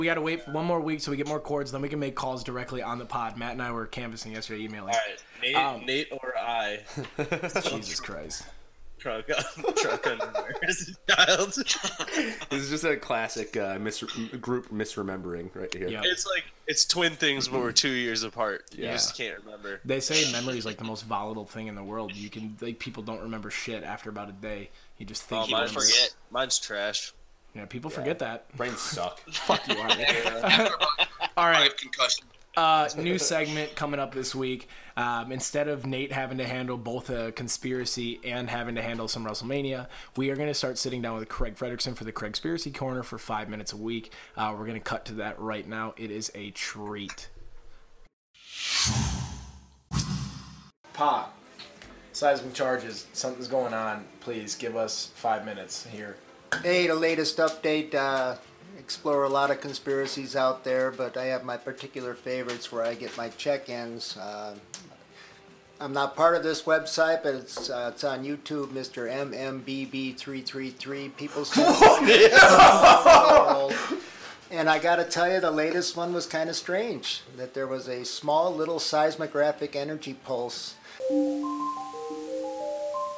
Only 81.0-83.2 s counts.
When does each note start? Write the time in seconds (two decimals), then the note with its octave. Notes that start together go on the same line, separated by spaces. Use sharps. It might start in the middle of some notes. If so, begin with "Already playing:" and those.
Already playing: C5
81.10 D4
81.27 F5
81.43 C6
81.60 C6
81.77 G5
81.93 A#4
82.10 D#4
82.27 C5
82.44 G#5
82.60 D5
82.77 D5
82.94 C6